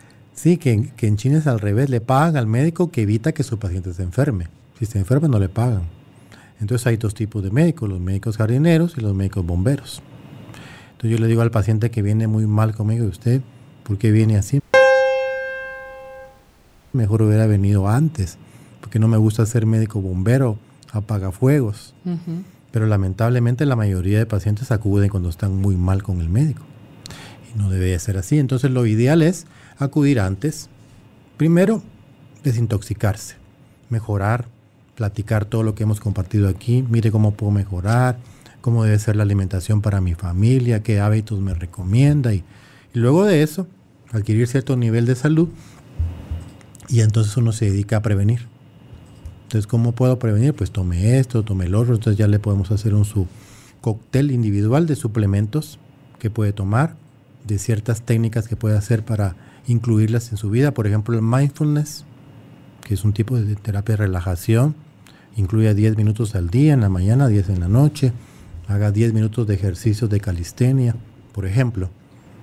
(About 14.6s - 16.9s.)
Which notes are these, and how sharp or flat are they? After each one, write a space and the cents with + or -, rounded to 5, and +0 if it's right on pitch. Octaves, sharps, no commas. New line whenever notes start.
C5 +10 G#5 -45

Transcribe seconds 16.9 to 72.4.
Mejor hubiera venido antes, porque no me gusta ser médico bombero, apagafuegos. Pero lamentablemente la mayoría de pacientes acuden cuando están muy mal con el médico. Y no debe ser así. Entonces lo ideal es acudir antes. Primero, desintoxicarse, mejorar, platicar todo lo que hemos compartido aquí. Mire cómo puedo mejorar, cómo debe ser la alimentación para mi familia, qué hábitos me recomienda. Y, luego de eso, adquirir cierto nivel de salud. Y entonces uno se dedica a prevenir. Entonces, ¿cómo puedo prevenir? Pues tome esto, tome el otro. Entonces ya le podemos hacer un su cóctel individual de suplementos que puede tomar, de ciertas técnicas que puede hacer para incluirlas en su vida. Por ejemplo, el mindfulness, que es un tipo de terapia de relajación. Incluye 10 minutos al día, en la mañana, 10 en la noche. Haga 10 minutos de ejercicios de calistenia, por ejemplo.